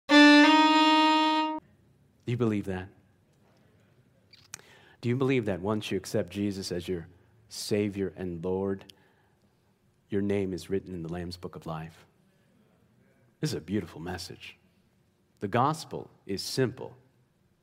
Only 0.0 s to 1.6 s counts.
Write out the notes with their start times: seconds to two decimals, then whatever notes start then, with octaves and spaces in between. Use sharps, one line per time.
0.10 D4
0.44 D#4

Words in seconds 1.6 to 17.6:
Do you believe that? Do you believe that once you accept Jesus as your Savior and Lord, your name is written in the Lamb's Book of Life? This is a beautiful message. The gospel is simple,